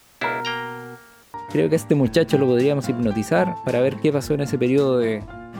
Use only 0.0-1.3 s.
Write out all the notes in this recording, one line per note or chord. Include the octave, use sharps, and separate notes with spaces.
C#2 B2 D4 E4 A#4
A#3 G5 A#5